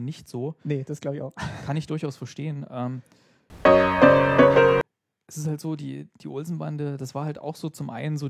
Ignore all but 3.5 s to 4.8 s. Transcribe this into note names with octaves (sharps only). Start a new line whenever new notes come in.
F#2 C#5 D#5
C#3 C5 D5
C#3 B4 C#5
A#4 C5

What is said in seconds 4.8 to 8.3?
es ist halt so, die, die Olsenbande, das war halt auch so zum einen so